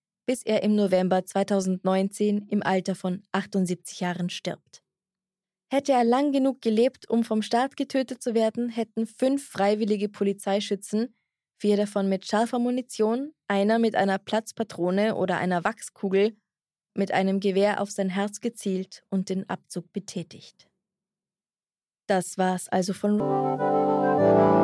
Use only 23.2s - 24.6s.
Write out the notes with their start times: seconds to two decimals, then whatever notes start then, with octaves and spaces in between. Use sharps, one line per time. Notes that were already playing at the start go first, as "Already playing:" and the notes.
Already playing: D3 G3 C4
23.29 G4
23.43 A4
23.58 D3 G3 C4 B4
23.73 A4
23.87 A4
24.02 C5
24.17 A2 E3 G3 D4 D5
24.37 E4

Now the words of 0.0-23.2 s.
bis er im November 2019 im Alter von 78 Jahren stirbt. Hätte er lang genug gelebt, um vom Staat getötet zu werden, hätten fünf freiwillige Polizeischützen, vier davon mit scharfer Munition, einer mit einer Platzpatrone oder einer Wachskugel, mit einem Gewehr auf sein Herz gezielt und den Abzug betätigt. Das war's also von